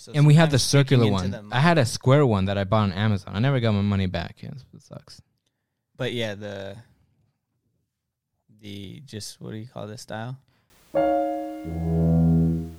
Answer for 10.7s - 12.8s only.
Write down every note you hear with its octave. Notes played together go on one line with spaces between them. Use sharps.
D#4 C#5 F5
E2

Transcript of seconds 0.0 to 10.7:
So And we had the circular one. the I had a square one that I bought on Amazon. I never got my money back. Yeah, it sucks. But yeah, the the just what do you call this style?